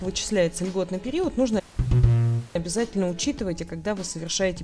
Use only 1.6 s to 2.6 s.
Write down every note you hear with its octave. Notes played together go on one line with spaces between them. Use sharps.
C3
B2
A#2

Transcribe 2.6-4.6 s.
обязательно учитывать, когда вы совершаете